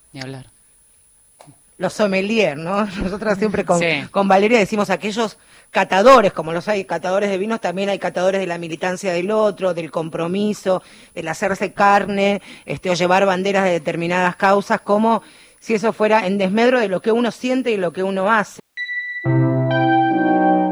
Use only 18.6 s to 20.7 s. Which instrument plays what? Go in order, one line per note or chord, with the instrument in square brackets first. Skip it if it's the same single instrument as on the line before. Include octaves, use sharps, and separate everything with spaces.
[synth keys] B6
[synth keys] C3 [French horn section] E4
[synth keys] G5
[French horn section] F#3 B3 D#4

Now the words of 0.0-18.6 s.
Ni hablar. Los sommeliers, ¿no? Nosotras siempre con, con Valeria decimos aquellos catadores, como los hay catadores de vinos, también hay catadores de la militancia del otro, del compromiso, del hacerse carne, este, o llevar banderas de determinadas causas, como si eso fuera en desmedro de lo que uno siente y lo que uno hace.